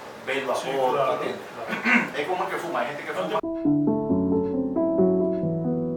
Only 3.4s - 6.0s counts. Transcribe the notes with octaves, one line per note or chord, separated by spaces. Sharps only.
E4
D3
A3
F#2
A4
C4
E4
F#3
E4
E3
B3